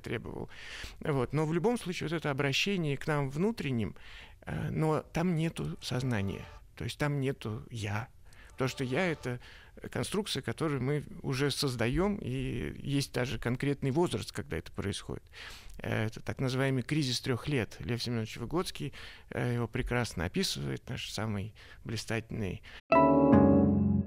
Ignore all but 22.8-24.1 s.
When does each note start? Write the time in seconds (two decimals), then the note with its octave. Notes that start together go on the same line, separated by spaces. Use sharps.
22.92 D#2 D3 C#4 E5 B5
23.32 C#2 F#2 G#3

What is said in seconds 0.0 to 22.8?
требовал. Вот. Но в любом случае вот это обращение к нам внутренним, э, но там нету сознания, то есть там нету «я», Потому что я— это конструкция, которую мы уже создаем, и есть даже конкретный возраст, когда это происходит. Это так называемый кризис трех лет. Лев Семенович Выгодский э, его прекрасно описывает, наш самый блистательный